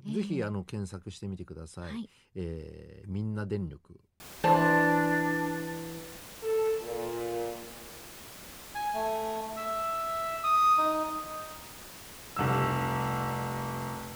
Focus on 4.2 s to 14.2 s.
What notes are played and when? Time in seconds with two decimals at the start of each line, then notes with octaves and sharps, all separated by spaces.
4.44 E3 D4 C5 D5 A5
6.43 A4
6.82 A#2
8.75 G#5
8.94 A3
9.56 E5
10.44 D#6
10.78 D#4
12.36 F1 C2 E6